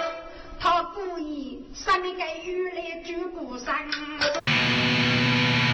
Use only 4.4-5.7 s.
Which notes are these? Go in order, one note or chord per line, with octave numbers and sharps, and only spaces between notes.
D#2 B2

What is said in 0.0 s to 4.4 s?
他故意上面给玉来追不上，